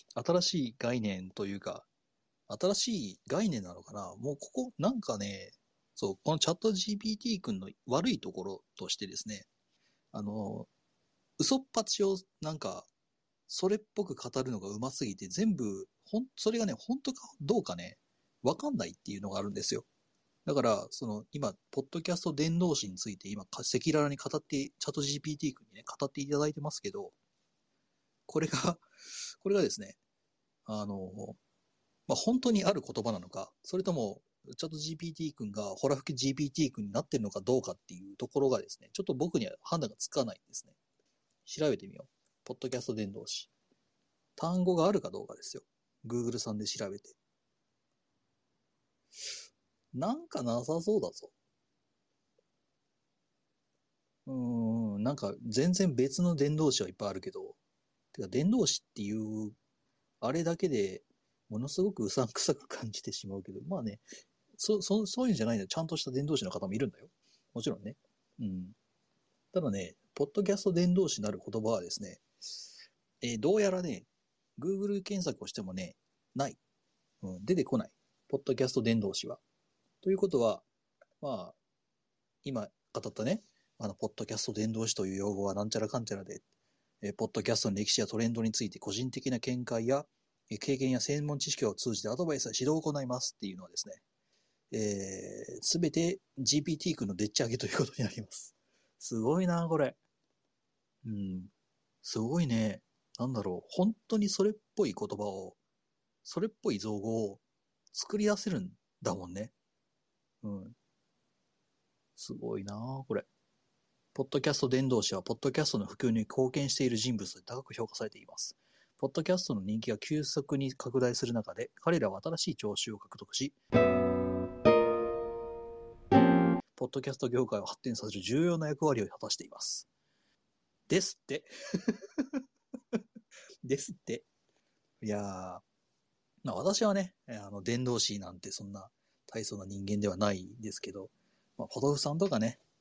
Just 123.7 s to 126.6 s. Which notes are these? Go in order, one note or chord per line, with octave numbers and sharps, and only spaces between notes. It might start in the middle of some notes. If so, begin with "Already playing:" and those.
F#2 B3 E5
F4 A#4 D#5
F3 A#3 C4 C#4 G4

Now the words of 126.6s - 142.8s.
ポッドキャスト業界を発展させる重要な役割を果たしています。ですって。ですって。いやー、まあ私はね、あの、伝道師なんてそんな大層な人間ではないですけど、まあ、ポトフさんとかね、